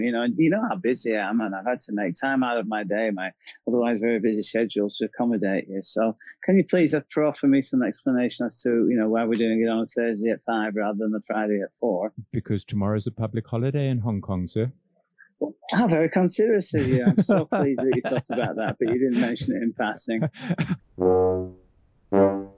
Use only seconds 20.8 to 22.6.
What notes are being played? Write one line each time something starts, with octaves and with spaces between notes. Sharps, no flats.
F#2
G2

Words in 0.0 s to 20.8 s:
You know, you know how busy I am, and I've had to make time out of my day, my otherwise very busy schedule to accommodate you. So, can you please offer me some explanation as to, you know, why we're doing it on Thursday at five rather than the Friday at four? Because tomorrow's a public holiday in Hong Kong, sir. How very considerate of you. I'm so pleased that you thought about that, but you didn't mention it in passing.